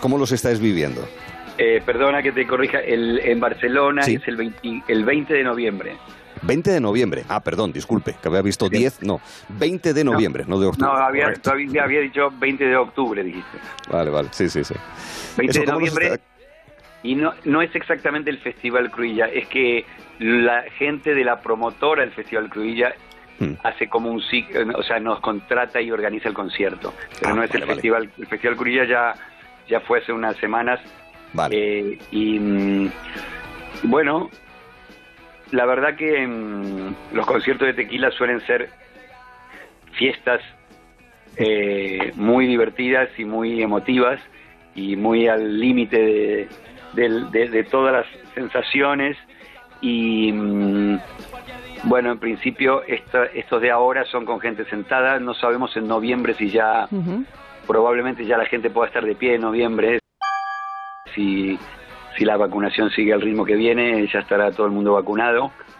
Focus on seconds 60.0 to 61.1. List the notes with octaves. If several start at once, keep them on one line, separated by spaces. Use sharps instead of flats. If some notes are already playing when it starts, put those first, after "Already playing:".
G5 D6 G#6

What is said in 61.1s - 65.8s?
Si si la vacunación sigue al ritmo que viene ya estará todo el mundo vacunado